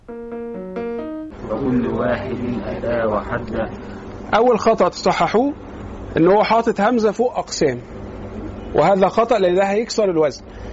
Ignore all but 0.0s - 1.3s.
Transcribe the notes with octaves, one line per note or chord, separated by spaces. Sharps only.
A#3
A#3
F#3
A#3
D#4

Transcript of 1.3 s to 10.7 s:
وكل واحد أتى وحده. أول خطأ تصححوه إن هو حاطط همزة فوق أقسام. وهذا خطأ لأن ده هيكسر الوزن.